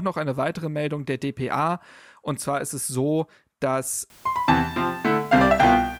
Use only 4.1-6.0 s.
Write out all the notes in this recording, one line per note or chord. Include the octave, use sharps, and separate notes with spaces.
C6
B5
E2 C3 E3 A5
C3 F3 C4
D3 A3 E4
C2 C3 G3 F5
D5
E5
C2 B2 B3 F4 G5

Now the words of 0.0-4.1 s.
noch eine weitere Meldung der DPA und zwar ist es so, dass